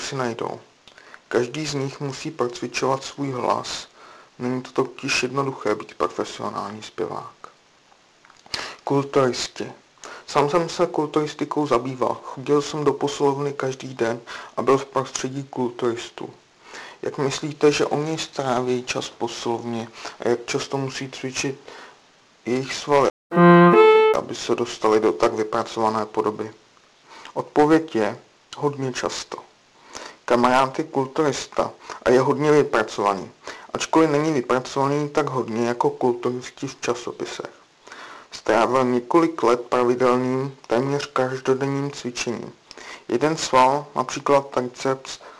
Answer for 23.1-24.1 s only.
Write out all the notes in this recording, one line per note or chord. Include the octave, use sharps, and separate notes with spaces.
F3
A4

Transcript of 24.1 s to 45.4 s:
aby se dostali do tak vypracované podoby? Odpověď je hodně často. Kamarád je kulturista a je hodně vypracovaný, ačkoliv není vypracovaný tak hodně jako kulturisti v časopisech. Strávil několik let pravidelným, téměř každodenním cvičením. Jeden sval, například triceps,